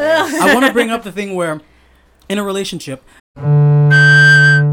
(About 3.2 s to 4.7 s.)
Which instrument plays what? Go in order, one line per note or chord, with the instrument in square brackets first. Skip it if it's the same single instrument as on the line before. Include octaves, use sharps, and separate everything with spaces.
[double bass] D3
[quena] G6